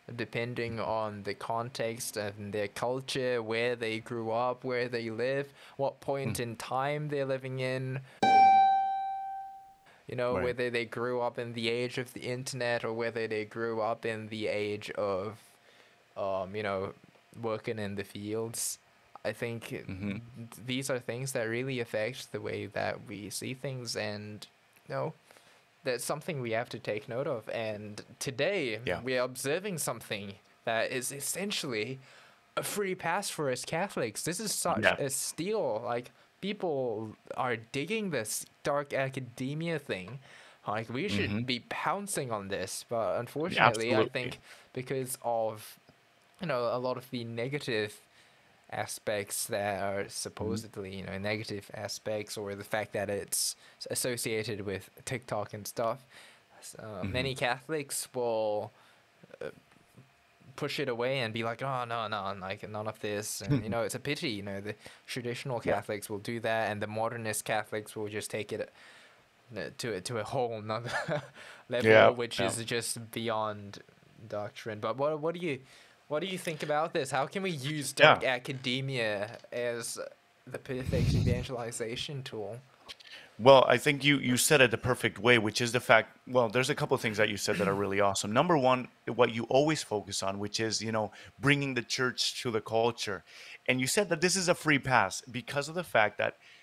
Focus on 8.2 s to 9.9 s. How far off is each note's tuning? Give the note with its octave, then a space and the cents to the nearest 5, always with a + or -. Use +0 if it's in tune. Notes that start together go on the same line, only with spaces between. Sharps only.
G5 -10